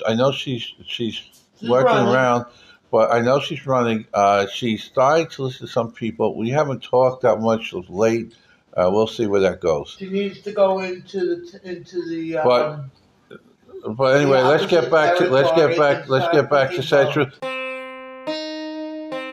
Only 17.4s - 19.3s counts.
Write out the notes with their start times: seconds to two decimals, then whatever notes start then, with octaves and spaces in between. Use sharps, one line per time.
17.42 C4
18.27 D#4
19.12 C4